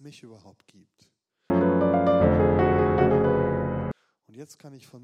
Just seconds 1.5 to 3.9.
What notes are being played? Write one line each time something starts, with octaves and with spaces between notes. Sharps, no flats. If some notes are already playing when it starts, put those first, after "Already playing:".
Already playing: F#2 F3 A3 C#4
B4
D5
F5
D5
F1 F2 D3
G#4
F#4
G#4
F1 F2 C#3 F#4
G#4
B4